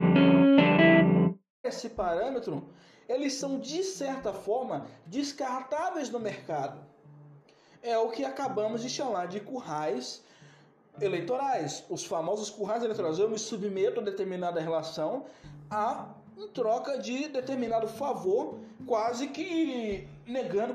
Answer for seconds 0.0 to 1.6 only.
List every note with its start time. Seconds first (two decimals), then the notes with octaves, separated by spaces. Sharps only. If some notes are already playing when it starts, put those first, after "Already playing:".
Already playing: F2 D3 G3
0.16 C#4
0.58 F2 D3 G3 D4
0.79 E4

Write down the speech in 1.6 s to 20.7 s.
esse parâmetro, eles são de certa forma descartáveis no mercado. É o que acabamos de chamar de currais eleitorais, os famosos currais eleitorais. Eu me submeto a determinada relação a em troca de determinado favor, quase que negando,